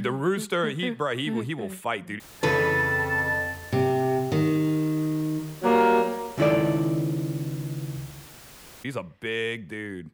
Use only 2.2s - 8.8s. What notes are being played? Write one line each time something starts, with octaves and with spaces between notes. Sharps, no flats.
F2 C#3 E3 A4 B4 A5
C3
D#3
F#3 G3 A#3
C#2 D#3 E4 A4 D5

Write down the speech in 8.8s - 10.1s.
He's a big dude.